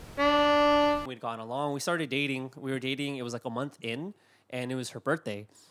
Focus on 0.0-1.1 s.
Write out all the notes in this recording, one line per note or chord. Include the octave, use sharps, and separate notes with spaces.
D4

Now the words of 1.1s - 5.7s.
We'd gone along. We started dating. We were dating. It was like a month in, and it was her birthday.